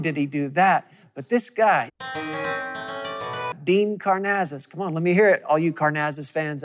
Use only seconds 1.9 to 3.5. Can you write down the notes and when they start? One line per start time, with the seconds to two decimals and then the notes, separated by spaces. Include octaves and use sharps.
2.00 C4
2.15 D#3
2.33 C#4
2.44 C4
2.75 A3
2.88 C#4
3.04 D5
3.20 B2
3.33 B4